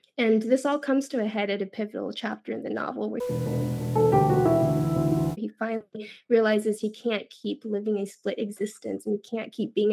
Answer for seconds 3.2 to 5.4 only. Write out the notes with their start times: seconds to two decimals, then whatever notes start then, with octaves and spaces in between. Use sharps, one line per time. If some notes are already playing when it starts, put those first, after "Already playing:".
Already playing: B4
3.29 E1
3.46 E1
3.62 E1
3.79 E1
3.95 E1 A4
4.12 D2 G4
4.29 E1 F#4
4.45 E3 E4
4.62 D2
4.78 E3
4.96 D2
5.12 E3